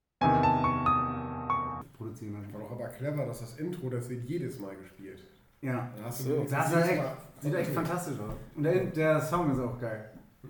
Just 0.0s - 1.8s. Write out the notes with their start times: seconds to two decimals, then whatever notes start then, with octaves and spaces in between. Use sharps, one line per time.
0.21 E2 C3 D#3 G#5
0.43 A5
0.64 C#6
0.86 D#6
1.50 C#6